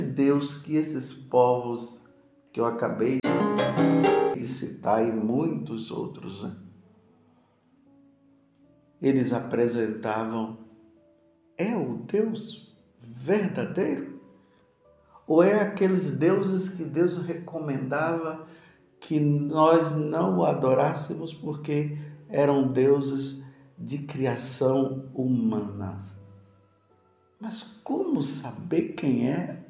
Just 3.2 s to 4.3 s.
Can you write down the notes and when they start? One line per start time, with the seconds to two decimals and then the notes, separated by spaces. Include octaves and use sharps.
3.24 A#2 C#3 F3 A#3 C#4 D4
3.40 G#3
3.58 C2 C5 D5 D#5 G#5
3.76 E3 G3 C#4 D#4
4.04 G4 G#4 A#4 C5 C#5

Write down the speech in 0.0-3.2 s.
Deus que esses povos que eu acabei